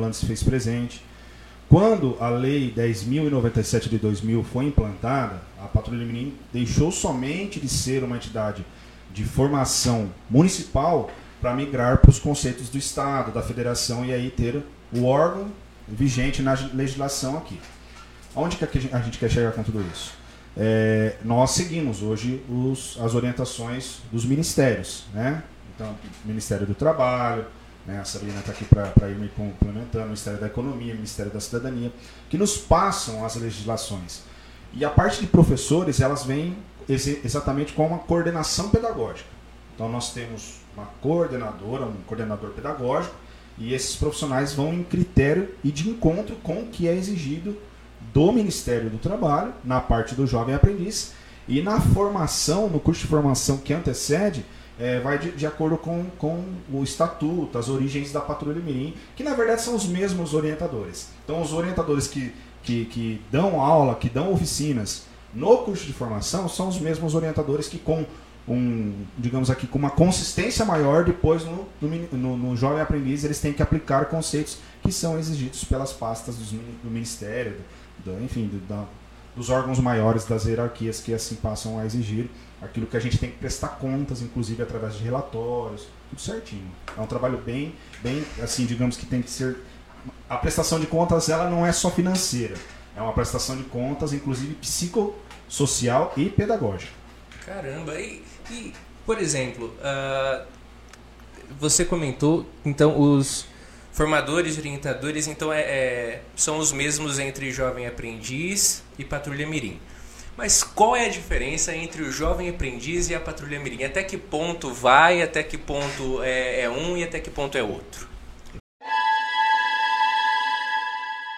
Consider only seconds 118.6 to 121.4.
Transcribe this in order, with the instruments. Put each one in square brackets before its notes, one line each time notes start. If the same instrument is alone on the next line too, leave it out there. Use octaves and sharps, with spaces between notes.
[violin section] A5 B5 G#6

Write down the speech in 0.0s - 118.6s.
Yolanda se fez presente. Quando a Lei 10.097 de 2000 foi implantada, a Patrulha Mirim deixou somente de ser uma entidade de formação municipal para migrar para os conceitos do Estado, da federação e aí ter o órgão vigente na legislação aqui. Onde que a gente quer chegar com tudo isso? É, nós seguimos hoje os, as orientações dos ministérios, né? Então, Ministério do Trabalho, né? a Sabrina está aqui para ir me complementando, Ministério da Economia, Ministério da Cidadania, que nos passam as legislações. E a parte de professores, elas vêm exatamente com uma coordenação pedagógica. Então nós temos uma coordenadora, um coordenador pedagógico, e esses profissionais vão em critério e de encontro com o que é exigido do Ministério do Trabalho, na parte do jovem aprendiz, e na formação, no curso de formação que antecede, é, vai de, de, acordo com, com o estatuto, as origens da Patrulha Mirim, que na verdade são os mesmos orientadores. Então, os orientadores que, que, que dão aula, que dão oficinas no curso de formação são os mesmos orientadores que com um, digamos aqui, com uma consistência maior depois no, no, no, jovem aprendiz eles têm que aplicar conceitos que são exigidos pelas pastas dos, do ministério, do, enfim, do, da, dos órgãos maiores das hierarquias que assim passam a exigir aquilo que a gente tem que prestar contas, inclusive através de relatórios, tudo certinho. É um trabalho bem, bem, assim, digamos que tem que ser a prestação de contas ela não é só financeira, é uma prestação de contas, inclusive psicossocial e pedagógica. Caramba, e, e por exemplo, uh, você comentou, então, os formadores, orientadores, então, é, é, são os mesmos entre jovem aprendiz e patrulha mirim. Mas qual é a diferença entre o jovem aprendiz e a patrulha mirim? Até que ponto vai, até que ponto é, é um e até que ponto é outro?